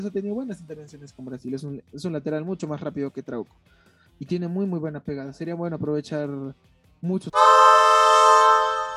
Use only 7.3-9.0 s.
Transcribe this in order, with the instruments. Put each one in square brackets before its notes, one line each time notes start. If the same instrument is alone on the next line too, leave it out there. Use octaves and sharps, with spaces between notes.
[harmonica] A4 C5 D#5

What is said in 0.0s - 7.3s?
ha tenido buenas intervenciones con Brasil, es un, es un lateral mucho más rápido que Trauco. Y tiene muy muy buena pegada. Sería bueno aprovechar mucho